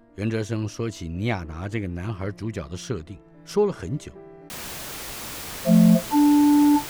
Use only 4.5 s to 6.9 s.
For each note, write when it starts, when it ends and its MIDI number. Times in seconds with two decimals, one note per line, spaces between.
5.67 5.94 53
5.67 5.94 57
6.12 6.75 62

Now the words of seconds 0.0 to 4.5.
袁哲生说起尼亚达这个男孩主角的设定，说了很久，